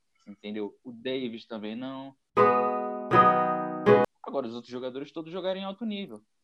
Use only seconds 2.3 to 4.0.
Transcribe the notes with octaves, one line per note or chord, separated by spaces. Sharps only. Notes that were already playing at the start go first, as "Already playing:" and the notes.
G#3 B3 F#4 B4
D#3 F#3 B3 D#4
G#3 C#4 F#4 B4